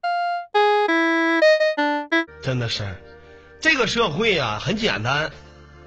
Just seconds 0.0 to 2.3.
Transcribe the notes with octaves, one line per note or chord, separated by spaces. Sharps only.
F5
G#4
E4
D#5
D#5
D4
E4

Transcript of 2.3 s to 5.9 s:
真的是，这个社会啊很简单，